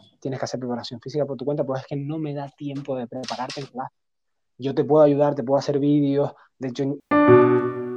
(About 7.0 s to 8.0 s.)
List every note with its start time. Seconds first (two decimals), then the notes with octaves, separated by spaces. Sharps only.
7.11 D4
7.28 B2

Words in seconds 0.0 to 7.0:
tienes que hacer preparación física por tu cuenta, pues es que no me da tiempo de prepararte en clase. Yo te puedo ayudar, te puedo hacer vídeos, de hecho